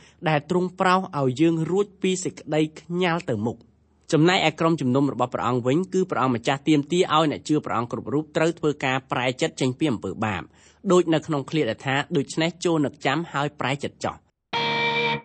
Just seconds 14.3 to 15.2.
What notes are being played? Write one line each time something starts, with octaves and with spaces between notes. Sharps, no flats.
D2 A#4